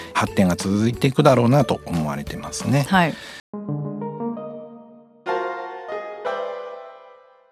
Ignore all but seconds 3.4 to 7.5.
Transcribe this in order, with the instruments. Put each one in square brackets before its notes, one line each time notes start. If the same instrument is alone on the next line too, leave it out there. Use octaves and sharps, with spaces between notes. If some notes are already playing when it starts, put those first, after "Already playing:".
[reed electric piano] G#3
D3
G#3
A#4
A#3
D#5
[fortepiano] F4 F#4 A#4 C5 F5 A5
G#4 D#5
B4 C5 D5 E5 G5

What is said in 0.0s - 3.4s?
発展が続いていくだろうなと思われてますね。はい